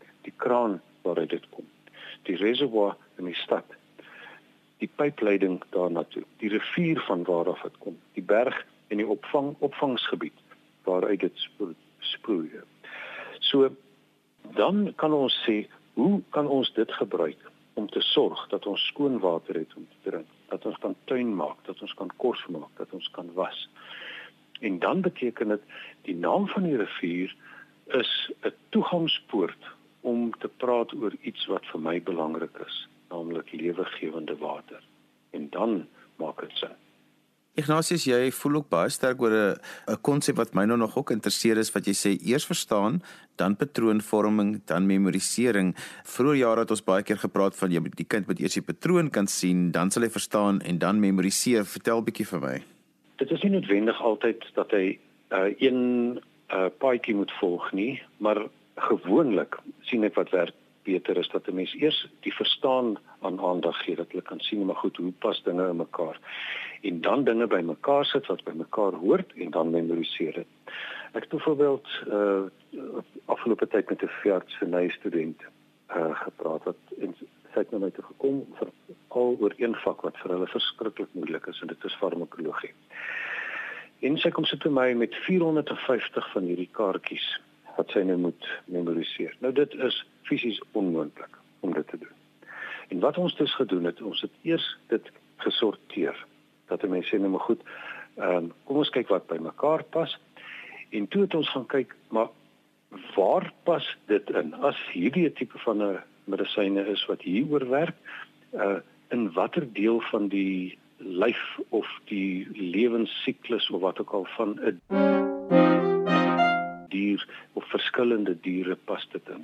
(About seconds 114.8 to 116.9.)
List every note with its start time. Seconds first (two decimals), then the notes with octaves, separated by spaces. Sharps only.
114.93 G3 C#4
115.51 F3 C4 D#4
115.79 G4
116.08 F3 C4 D#4 D#5
116.37 F5